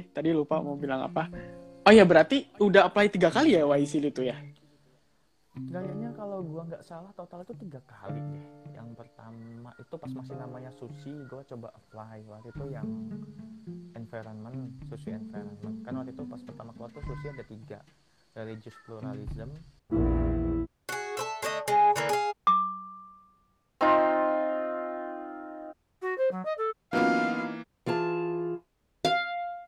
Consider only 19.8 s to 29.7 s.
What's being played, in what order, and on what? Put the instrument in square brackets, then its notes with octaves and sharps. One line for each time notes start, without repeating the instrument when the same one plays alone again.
[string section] A#1 E2 [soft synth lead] E4
[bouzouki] F#4 G#4
A4 C5 E5
D3 A3 C#5 D#5
C#3 G#3
D3 E3 A#3
G#4 F5
[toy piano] D6
[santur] C4 D#4 F4
[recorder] F#4
C5
F#3
D#5
A4
[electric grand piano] E3 A#3 [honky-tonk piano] F#3 B3 F4 [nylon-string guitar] C#4 D#4 [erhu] F5
[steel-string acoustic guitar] E3 F4 G#4 A5
[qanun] F5